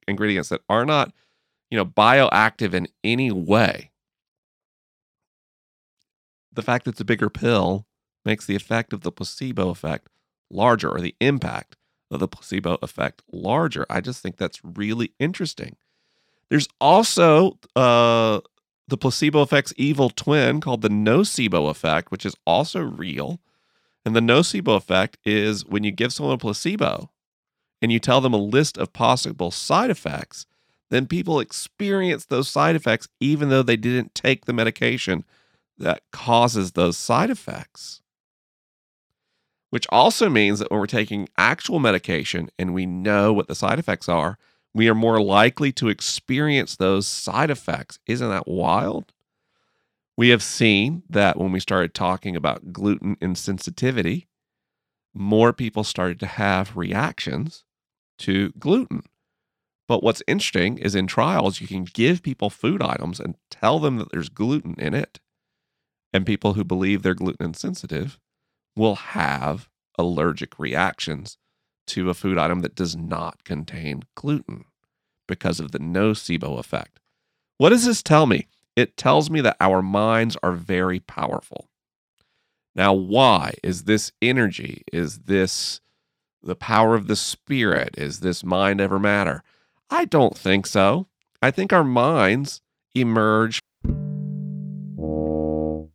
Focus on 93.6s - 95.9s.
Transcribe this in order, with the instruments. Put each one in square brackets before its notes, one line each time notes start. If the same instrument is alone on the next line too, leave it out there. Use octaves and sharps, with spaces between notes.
[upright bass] D3 G3
[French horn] D#2